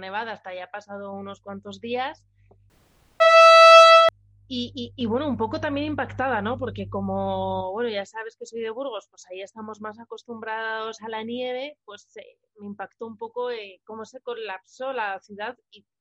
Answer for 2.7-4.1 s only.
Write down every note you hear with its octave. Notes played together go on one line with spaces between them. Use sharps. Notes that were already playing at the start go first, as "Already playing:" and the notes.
E5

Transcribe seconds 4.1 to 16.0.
Y, y, y, bueno, un poco también impactada, ¿no? Porque como, bueno, ya sabes que soy de Burgos, pues ahí estamos más acostumbrados a la nieve, pues eh, me impactó un poco eh, cómo se colapsó la ciudad y